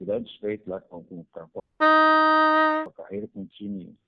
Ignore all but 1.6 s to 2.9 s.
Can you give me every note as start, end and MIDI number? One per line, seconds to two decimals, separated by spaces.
1.81 2.80 63